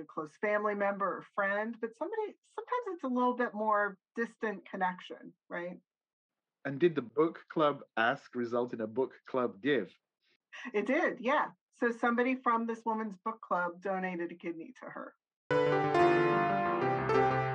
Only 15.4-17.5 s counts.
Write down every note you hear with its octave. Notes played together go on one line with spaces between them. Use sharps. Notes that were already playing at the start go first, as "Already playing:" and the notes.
D3 B4
D3
G4
D3
E2 F4
D3
G3
G3
E2
C3 G4
C2
A4
C3 G4
C3 G4